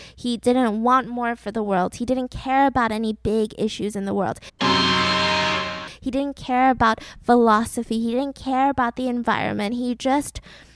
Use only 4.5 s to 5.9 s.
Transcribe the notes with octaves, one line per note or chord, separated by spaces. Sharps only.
F#2 C3 D#4 C#5 C6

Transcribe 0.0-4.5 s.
He didn't want more for the world. He didn't care about any big issues in the world.